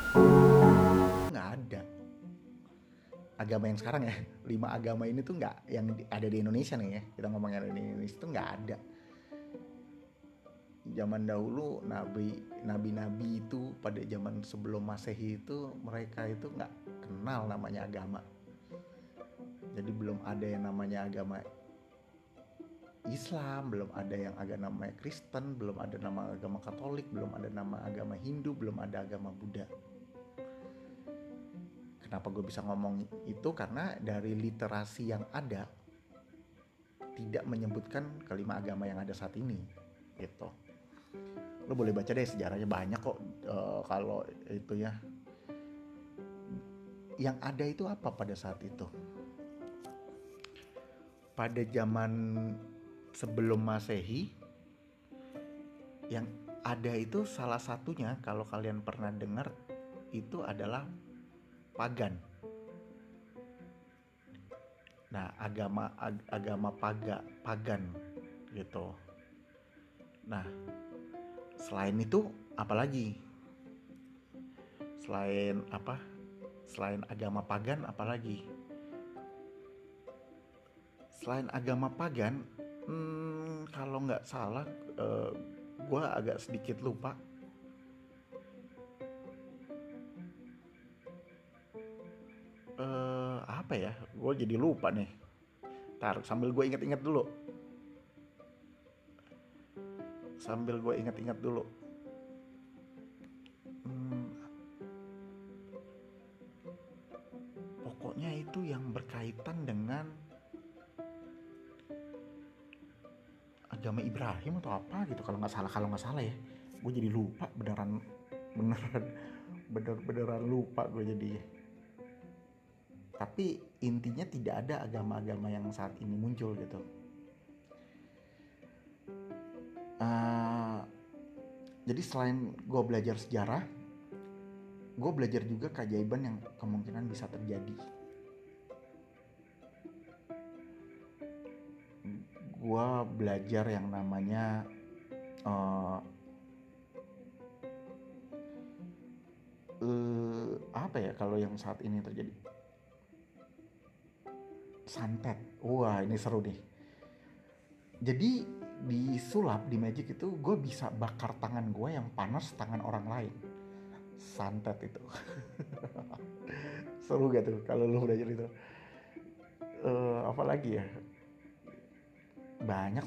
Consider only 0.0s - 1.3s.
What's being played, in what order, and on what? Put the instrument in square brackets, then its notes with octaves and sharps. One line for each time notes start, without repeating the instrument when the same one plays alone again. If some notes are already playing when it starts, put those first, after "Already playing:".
Already playing: [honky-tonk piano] F6
C#3 F#3 A3
F#2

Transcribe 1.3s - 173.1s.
nggak ada. Agama yang sekarang ya lima agama ini tuh nggak yang ada di Indonesia nih ya kita ngomongin di Indonesia tuh nggak ada zaman dahulu nabi nabi nabi itu pada zaman sebelum masehi itu mereka itu nggak kenal namanya agama jadi belum ada yang namanya agama Islam, belum ada yang agama Kristen, belum ada nama agama Katolik, belum ada nama agama Hindu, belum ada agama Buddha. Kenapa gue bisa ngomong itu? Karena dari literasi yang ada tidak menyebutkan kelima agama yang ada saat ini, gitu. Lo boleh baca deh sejarahnya banyak kok uh, kalau itu ya. Yang ada itu apa pada saat itu? Pada zaman sebelum masehi yang ada itu salah satunya kalau kalian pernah dengar itu adalah pagan. Nah, agama ag, agama paga pagan gitu. Nah, selain itu apalagi? Selain apa? Selain agama pagan apalagi? Selain agama pagan hmm, kalau nggak salah uh, eh, gue agak sedikit lupa uh, apa ya gue jadi lupa nih tar sambil gue inget-inget dulu sambil gue inget-inget dulu. Hmm, pokoknya itu yang berkaitan dengan agama Ibrahim atau apa gitu kalau nggak salah kalau nggak salah ya. Gue jadi lupa beneran beneran bener beneran lupa gue jadi. Tapi intinya tidak ada agama-agama yang saat ini muncul gitu uh, jadi selain gue belajar sejarah gue belajar juga keajaiban yang kemungkinan bisa terjadi. Gue belajar yang namanya uh, uh, apa ya kalau yang saat ini terjadi? Santet. Wah ini seru nih. Jadi di sulap di magic itu gue bisa bakar tangan gue yang panas tangan orang lain. Santet itu. Seru gak tuh kalau lu belajar itu uh, apa lagi ya? Banyak